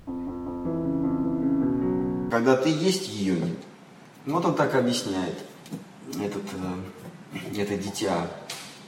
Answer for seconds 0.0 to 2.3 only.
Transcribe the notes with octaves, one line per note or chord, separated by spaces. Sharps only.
F2
F2
F2
E3
C#3
F2
E3
C#3
B2
F#3
F#3